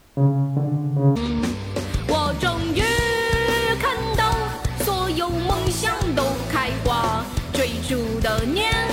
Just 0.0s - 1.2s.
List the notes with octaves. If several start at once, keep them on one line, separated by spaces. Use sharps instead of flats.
C#3
D3
C#3